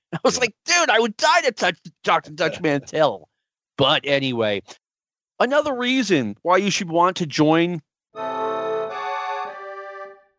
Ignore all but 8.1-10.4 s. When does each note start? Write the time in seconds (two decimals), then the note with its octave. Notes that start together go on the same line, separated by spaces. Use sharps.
8.15 A2 C3 E3 A3 A4 D#6
8.89 G#4 C#5 F#5 A5 D6 D#6
9.46 G4 D5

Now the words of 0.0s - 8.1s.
I was yeah. like, dude, I would die to touch, talk to Dutch Mantell. But anyway, Another reason why you should want to join